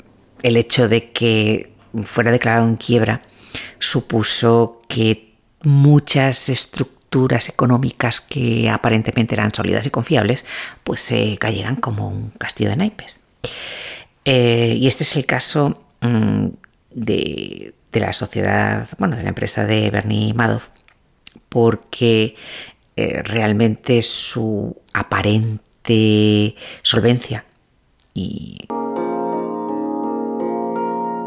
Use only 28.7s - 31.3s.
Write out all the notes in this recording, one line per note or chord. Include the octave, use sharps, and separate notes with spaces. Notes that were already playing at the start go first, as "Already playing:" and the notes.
Already playing: C#3 A#3 D#4
F3
D#4
C#3
A#3
F3
A#4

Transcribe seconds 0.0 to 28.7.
el hecho de que fuera declarado en quiebra supuso que muchas estructuras económicas que aparentemente eran sólidas y confiables, pues se cayeran como un castillo de naipes. Eh, y este es el caso mm, de, la sociedad, bueno, de la empresa de Bernie Madoff, porque eh, realmente su aparente solvencia y